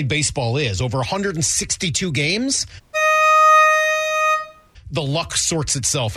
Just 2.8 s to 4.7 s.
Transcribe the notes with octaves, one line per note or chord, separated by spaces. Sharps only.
D#5 D#6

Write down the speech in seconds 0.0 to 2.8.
baseball is. Over 162 games,